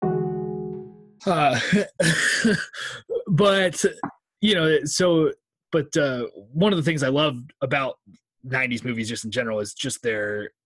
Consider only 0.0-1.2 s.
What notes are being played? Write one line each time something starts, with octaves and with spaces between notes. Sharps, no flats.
D2 E3 G#3 F#4 G#4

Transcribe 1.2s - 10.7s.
uh, but you know so but uh, one of the things i love about 90s movies just in general is just their